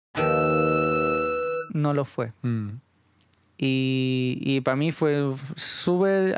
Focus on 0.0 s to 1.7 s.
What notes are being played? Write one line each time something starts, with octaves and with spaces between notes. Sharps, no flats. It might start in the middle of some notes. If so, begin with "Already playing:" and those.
D#2 D#3 F3 B4 E6